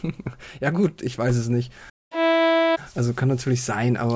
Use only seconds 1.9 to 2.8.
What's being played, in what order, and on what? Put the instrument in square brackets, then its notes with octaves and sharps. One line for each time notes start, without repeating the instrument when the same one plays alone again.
[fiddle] E4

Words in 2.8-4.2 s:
Also kann natürlich sein, aber.